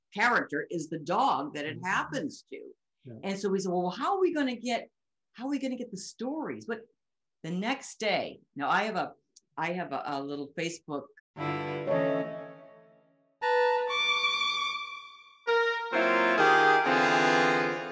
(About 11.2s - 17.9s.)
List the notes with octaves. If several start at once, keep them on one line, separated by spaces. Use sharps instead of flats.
G2 D3 E4 F4
E3 A3 C#4 C#5 D#5
B4 A5 A#5
C#6 D6
A#4
F#3 A#3 C4 E4 F4
D#3 D#4 F4 G4 G#4
D3 E3 B3 C4 F4 G#4